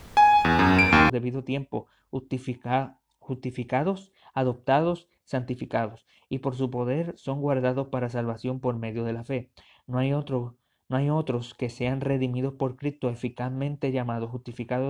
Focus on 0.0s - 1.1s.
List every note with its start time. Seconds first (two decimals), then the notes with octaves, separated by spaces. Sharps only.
0.17 G#5
0.45 E2
0.59 F#2
0.79 D7
0.92 D#2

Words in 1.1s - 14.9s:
debido tiempo, justificados, adoptados, santificados, y por su poder son guardados para salvación por medio de la fe. No hay otro no hay otros que sean redimidos por Cristo, eficazmente llamados, justificados,